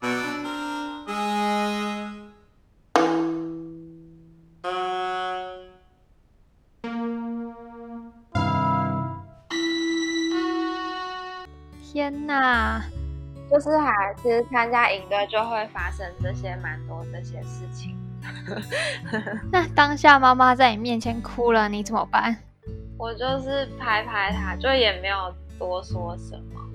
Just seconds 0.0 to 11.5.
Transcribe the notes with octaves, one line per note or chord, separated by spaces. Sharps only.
B2 F#3 D5 E6
D4
C4 A#4
G#3 G#4 D#5 E6
E3
F#3
A#3
G2 C3 D#3 E4 F5
E4 B6
F#4